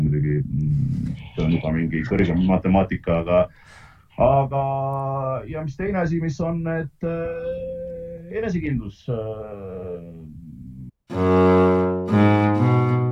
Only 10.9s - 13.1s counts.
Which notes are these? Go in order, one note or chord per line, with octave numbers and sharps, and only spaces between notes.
F#2
G#2
B2